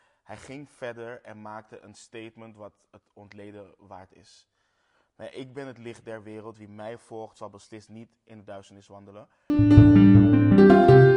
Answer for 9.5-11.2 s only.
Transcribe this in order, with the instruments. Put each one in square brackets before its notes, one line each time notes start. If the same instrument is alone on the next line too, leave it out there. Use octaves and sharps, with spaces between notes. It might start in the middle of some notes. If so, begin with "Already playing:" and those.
Already playing: [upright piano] D4
[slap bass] A2
[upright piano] D4
[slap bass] A2
G3
A2
C4
G3
[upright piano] G4
[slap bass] C4 [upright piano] F4
[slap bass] C3 [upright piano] G4